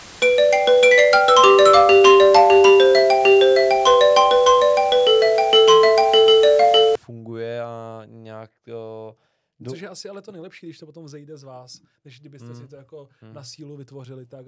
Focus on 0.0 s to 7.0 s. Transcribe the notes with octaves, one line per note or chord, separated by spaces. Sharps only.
B4 D7
D5
G5 C7
B4
B4 D7
B6
D5 C7
G5 F6
B4 E6
C6
G4 D6
D5
E6
F5 D6
G4
G4 C6
D5
F5 A5
G4
G4 B5
C5
E5
G5
G4
C5
E5
G5
B4 C6
D5
G5 C6
B4
B4 C6
D5
G5
B4
A4
E5
G5
A4
A4 C6
E5
G5
A4
A4
D5
F5
A4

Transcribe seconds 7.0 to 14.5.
funguje a nějak uh, do... Což je asi ale to nejlepší, když to potom zejde z vás, než kdybyste Hmm. si to jako Hmm. na sílu vytvořili tak